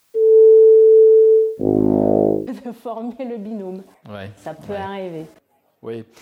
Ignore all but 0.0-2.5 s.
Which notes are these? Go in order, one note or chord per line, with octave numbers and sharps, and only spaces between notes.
A4
G#1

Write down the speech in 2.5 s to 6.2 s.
de former le binôme. Ouais, Ça peut arriver. Oui,